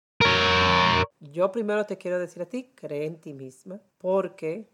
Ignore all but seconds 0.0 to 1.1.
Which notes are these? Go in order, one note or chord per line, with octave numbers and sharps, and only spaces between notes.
A#4 C#5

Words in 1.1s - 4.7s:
Yo primero te quiero decir a ti, cree en ti misma, porque